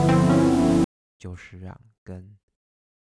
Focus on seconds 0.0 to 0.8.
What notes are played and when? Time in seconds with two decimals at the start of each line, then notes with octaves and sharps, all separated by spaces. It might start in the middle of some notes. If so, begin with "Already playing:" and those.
Already playing: G1 D3 F3 B3 E4
0.09 C4
0.30 C#4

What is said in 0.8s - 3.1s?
就是让跟